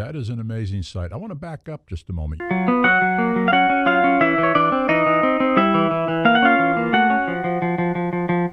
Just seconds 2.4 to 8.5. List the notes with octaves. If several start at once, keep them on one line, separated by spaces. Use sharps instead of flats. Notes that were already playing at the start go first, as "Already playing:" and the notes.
Already playing: F4 F5
F#3
B3
F#3 F#4 F#5
F#3
A#3
F#3
F5
C#4 F#4 F#5
C#4
F#3 F4 F5
C#4
E3 E4 E5
E3
C#5
E3 D4 D5
C4
E3 D#4 D#5
E3
C4
C4
G3 E4 E5
E3
E3
E3
A#3 F5
F#5
C#4 F4 F5
E3
A#3
A3 F#4 F#5
C#4
F3
F3
F3
F3
F3
F3
F3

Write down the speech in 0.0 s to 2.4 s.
that is an amazing site. I want to back up just a moment.